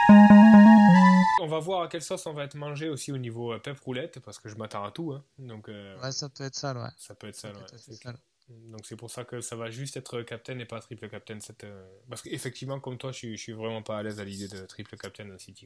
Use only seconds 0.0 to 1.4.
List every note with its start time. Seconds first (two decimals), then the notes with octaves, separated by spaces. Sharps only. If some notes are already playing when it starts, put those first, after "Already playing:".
Already playing: G#5 A#5
0.09 G#3
0.30 G#3
0.43 A3
0.54 G#3
0.66 A3
0.78 G#3
0.88 F3
0.93 F#3 A5 B5